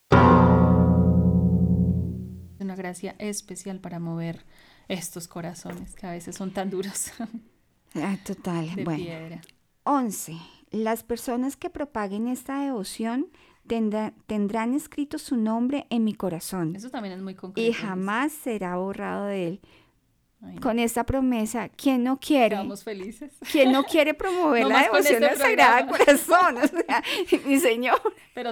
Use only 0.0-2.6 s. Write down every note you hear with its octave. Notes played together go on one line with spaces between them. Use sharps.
B1 F2